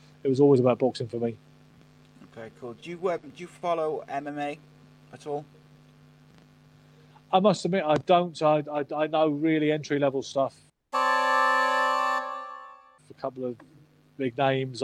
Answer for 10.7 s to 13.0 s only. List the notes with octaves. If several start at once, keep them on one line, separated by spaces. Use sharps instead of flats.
C4 C#5 D5 A5